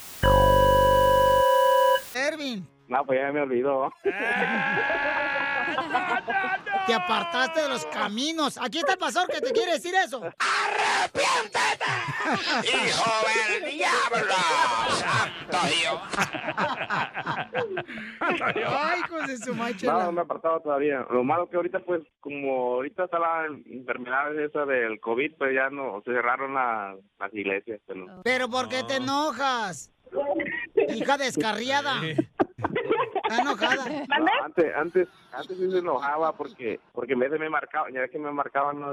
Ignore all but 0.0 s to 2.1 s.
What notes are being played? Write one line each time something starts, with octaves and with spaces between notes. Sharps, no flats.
G1 C5 C#5 B5